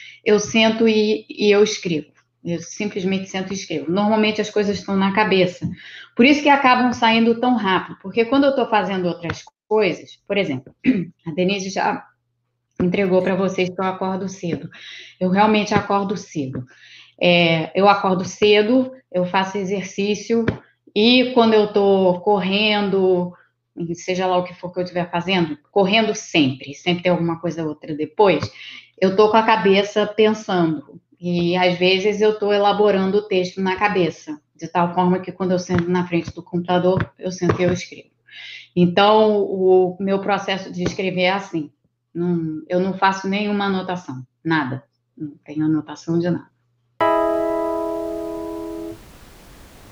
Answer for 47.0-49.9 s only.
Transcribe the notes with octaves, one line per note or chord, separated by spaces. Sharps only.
E4 G#4 D#5 E5 B5